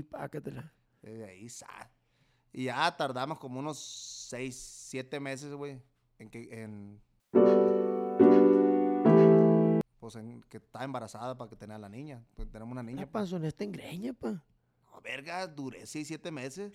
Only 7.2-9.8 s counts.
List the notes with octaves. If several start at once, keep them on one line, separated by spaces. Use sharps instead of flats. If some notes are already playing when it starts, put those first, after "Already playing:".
G3 B3 F#4 A4 D5
G3 B3 D4 F#4
E3 A3 E4 G4